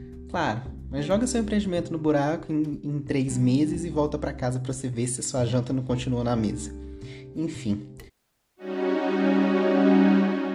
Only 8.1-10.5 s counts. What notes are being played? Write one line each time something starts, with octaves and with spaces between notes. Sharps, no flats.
G3 C#4 D#4 F#4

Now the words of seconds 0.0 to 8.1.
Claro, mas joga seu empreendimento no buraco em, em três meses e volta para casa para você ver se a sua janta não continua na mesa. Enfim,